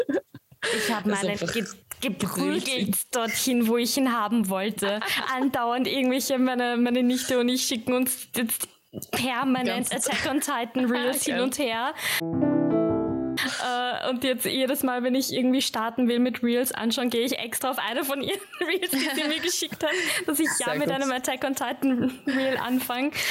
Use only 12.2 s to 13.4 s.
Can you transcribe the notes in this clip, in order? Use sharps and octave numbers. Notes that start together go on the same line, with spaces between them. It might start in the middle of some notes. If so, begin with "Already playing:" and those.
Already playing: E3
C3
D4
E3
A3 E4
C2
C3